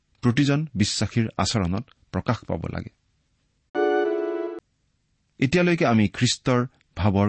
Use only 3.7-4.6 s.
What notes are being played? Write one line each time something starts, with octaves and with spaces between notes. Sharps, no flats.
D4 F4 G#4 A4 F#5
E4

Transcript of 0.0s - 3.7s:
প্ৰতিজন বিশ্বাসীৰ আচৰণত প্ৰকাশ পাব লাগে।